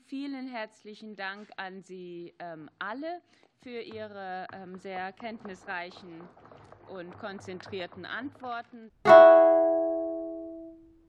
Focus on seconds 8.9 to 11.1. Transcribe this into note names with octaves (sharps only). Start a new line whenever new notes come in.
E4 F#4 G#4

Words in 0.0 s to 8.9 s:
Vielen herzlichen Dank an Sie alle für Ihre sehr kenntnisreichen und konzentrierten Antworten.